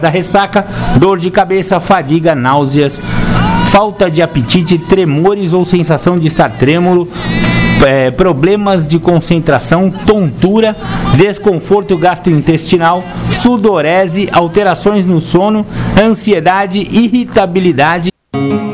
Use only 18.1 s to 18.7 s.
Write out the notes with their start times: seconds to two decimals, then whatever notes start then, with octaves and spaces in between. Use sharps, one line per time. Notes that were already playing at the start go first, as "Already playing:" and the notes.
18.34 C#3
18.50 G#3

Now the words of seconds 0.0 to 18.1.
da ressaca: dor de cabeça, fadiga, náuseas, falta de apetite, tremores ou sensação de estar trêmulo, é, problemas de concentração, tontura, desconforto gastrointestinal, sudorese, alterações no sono, ansiedade, irritabilidade